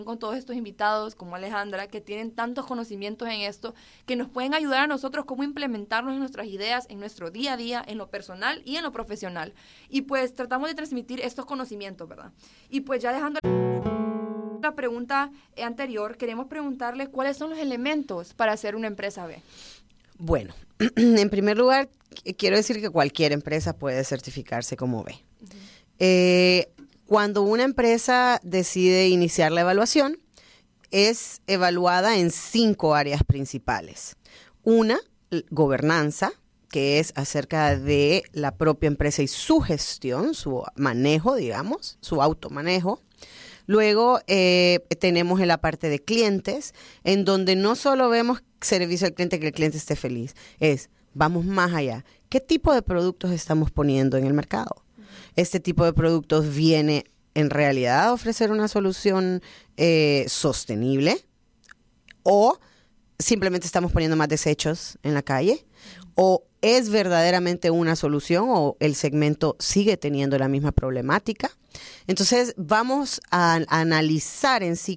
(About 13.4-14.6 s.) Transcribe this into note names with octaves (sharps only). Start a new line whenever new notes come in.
B2 F#3 A3 B3
G#3 A3